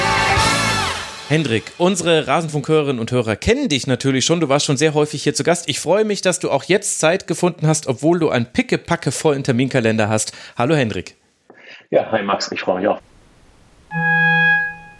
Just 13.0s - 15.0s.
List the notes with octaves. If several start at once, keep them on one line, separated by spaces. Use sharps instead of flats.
E3 G#5